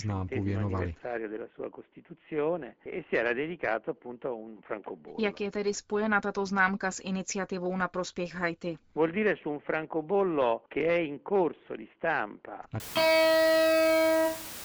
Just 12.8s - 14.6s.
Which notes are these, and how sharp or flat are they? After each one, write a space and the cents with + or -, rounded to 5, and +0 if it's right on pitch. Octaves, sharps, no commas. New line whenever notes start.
E4 -45